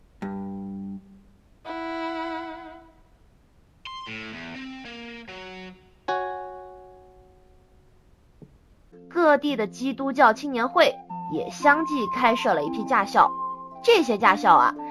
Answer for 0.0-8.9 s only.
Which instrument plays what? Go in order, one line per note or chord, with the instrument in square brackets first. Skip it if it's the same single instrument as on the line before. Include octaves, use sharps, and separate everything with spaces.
[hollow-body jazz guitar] G2
[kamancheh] E4 F#5
[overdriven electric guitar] C6
A2
E2
C4
A#3
F#3
[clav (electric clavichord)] F#4 C#5 G#5